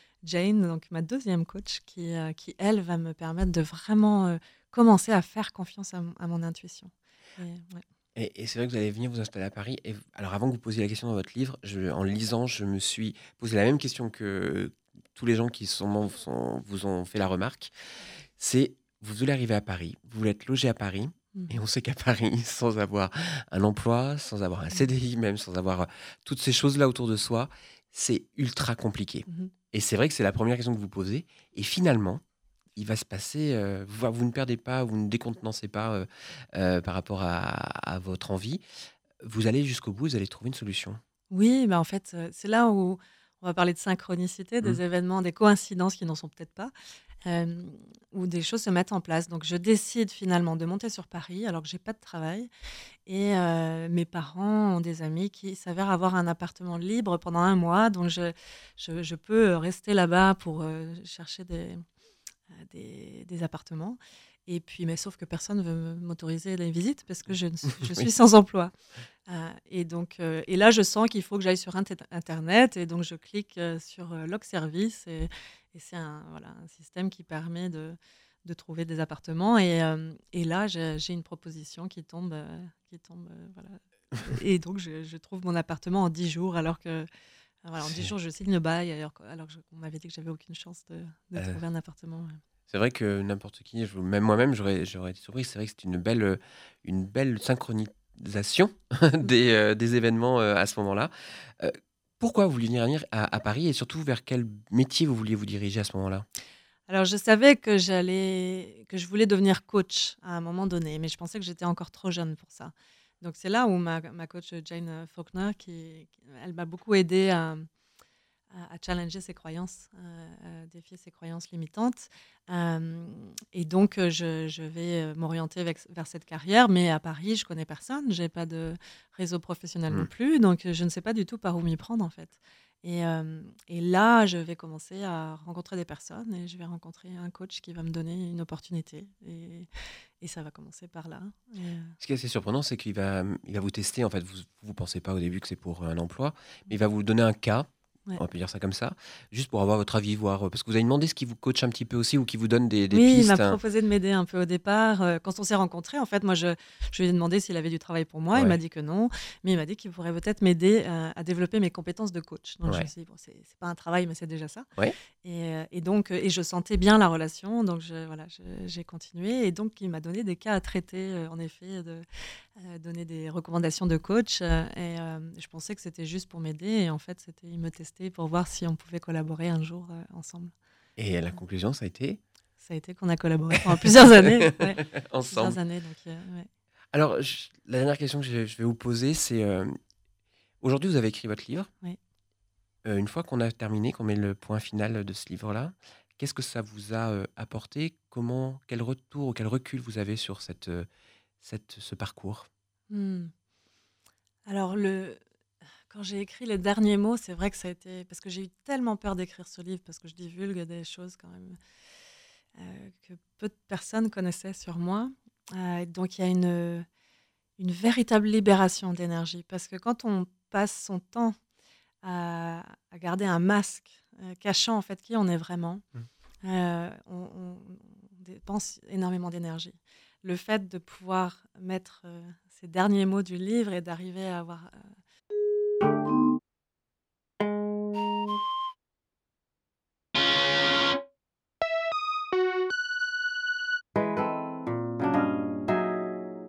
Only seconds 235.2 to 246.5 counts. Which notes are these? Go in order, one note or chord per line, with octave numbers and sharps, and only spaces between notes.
G#4
D3 A3 G4
B3 D#4 C6
G#3
A#5
C6
C#4 F4
E5
D#6
F#4
F#6
F#6
E3 G#3 B4
C4 A4 B4
A#2
C#3 F#3 D4
G2 C#4 D#5 F5
F#3 D#4 G#4 E5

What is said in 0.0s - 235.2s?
Jane, donc ma deuxième coach, qui, euh, qui, elle, va me permettre de vraiment euh, commencer à faire confiance à, mon intuition. Et, c'est vrai que vous allez venir vous installer à Paris. Et, alors avant que vous posiez la question dans votre livre, en lisant, je me suis posé la même question que tous les gens qui sont, sont- vous ont fait la remarque. C'est, vous voulez arriver à Paris, vous voulez être logé à Paris. Et on sait qu'à Paris, sans avoir un emploi, sans avoir un CDI même, sans avoir euh, toutes ces choses-là autour de soi, c'est ultra compliqué. Mhm. Et c'est vrai que c'est la première question que vous posez. Et finalement, il va se passer, euh, vous, vous ne perdez pas, vous ne décontenancez pas euh, euh, par rapport à, à votre envie. Vous allez jusqu'au bout, vous allez trouver une solution. Oui, bah en fait, c'est là où on va parler de synchronicité, des Mhm. événements, des coïncidences qui n'en sont peut-être pas, euh, où des choses se mettent en place. Donc, je décide finalement de monter sur Paris alors que j'ai pas de travail. Et euh, mes parents ont des amis qui s'avèrent avoir un appartement libre pendant un mois. Donc, je, je, peux rester là-bas pour euh, chercher des, des appartements. Et puis, mais sauf que personne ne veut m'autoriser les visites parce que je, ne suis- je Oui. suis sans emploi. Euh, et donc, euh, et là, je sens qu'il faut que j'aille sur Inter- Internet, et donc je clique euh, sur euh, Log Service, et, et c'est un, voilà, un système qui permet de, de trouver des appartements. Et, et là, j'ai une proposition qui tombe, qui tombe, voilà. Et donc, je, je trouve mon appartement en 10 jours, alors que, voilà, en 10 jours, je signe le bail, alors, que- alors que je- on m'avait dit que j'avais aucune chance de, de trouver un appartement. ouais. C'est vrai que n'importe qui, même moi-même, j'aurais, été surpris. C'est vrai que c'est une belle, euh, une belle synchronisation des, euh, des événements euh, à ce moment-là. Pourquoi vous vouliez venir à, à Paris et surtout vers quel métier vous vouliez vous diriger à ce moment-là? Alors, je savais que j'allais, que je voulais devenir coach à un moment donné, mais je pensais que j'étais encore trop jeune pour ça. Donc, c'est là où ma, ma coach Jane Faulkner, qui- elle m'a beaucoup aidée à, à- à challenger ses croyances, euh, à défier ses croyances limitantes. Euh, et donc, euh, je, je vais euh, m'orienter vers, cette carrière, mais à Paris, je connais personne, j'ai pas de réseau professionnel non Mhm. plus, donc euh, je ne sais pas du tout par où m'y prendre en fait. Et, euh, et là, je vais commencer à rencontrer des personnes et je vais rencontrer un coach qui va me donner une opportunité. Et, et ça va commencer par là. Et, euh, Ce qui est assez surprenant, c'est qu'il va, il va vous tester. En fait, vous vous pensez pas au début que c'est pour un emploi, mais il va vous donner un cas. Ouais. On peut dire ça comme ça, juste pour avoir votre avis, voir parce que vous avez demandé ce qui vous coach un petit peu aussi ou qui vous donne des, des oui, il pistes. m'a hein. proposé de m'aider un peu au départ. Euh, Quand on s'est rencontrés, en fait, moi, je, je lui ai demandé s'il avait du travail pour moi. Il m'a dit que non, mais il m'a dit qu'il pourrait peut-être m'aider euh, à développer mes compétences de coach. Donc, je me suis dit, bon, c'est pas un travail, mais c'est déjà ça. Et, euh, et donc, euh, et je sentais bien la relation, donc je, voilà, j'ai continué. Et donc, il m'a donné des cas à traiter, euh, en effet, de euh, donner des recommandations de coach. euh, et euh, je pensais que c'était juste pour m'aider. Et en fait, c'était il me testait pour voir si on pouvait collaborer un jour euh, ensemble. Et la conclusion, ça a été Ça a été qu'on a collaboré pendant plusieurs années. ouais. ensemble. Plusieurs années, donc euh, ouais. Alors, je- la dernière question que je, je vais vous poser, c'est euh, aujourd'hui, vous avez écrit votre livre. Oui. Euh, une fois qu'on a terminé, qu'on met le point final de ce livre-là, qu'est-ce que ça vous a euh, apporté? Comment, quel retour ou quel recul vous avez sur cette, euh, cette, ce parcours? Hmm. Alors, le... quand j'ai écrit les derniers mots, c'est vrai que ça a été parce que j'ai eu tellement peur d'écrire ce livre parce que je divulgue des choses quand même euh, que peu de personnes connaissaient sur moi. Euh, donc il y a une, une véritable libération d'énergie parce que quand on passe son temps à, garder un masque euh, cachant en fait qui on est vraiment, mmh. on, on, dépense énormément d'énergie. Le fait de pouvoir mettre ces derniers mots du livre et d'arriver à avoir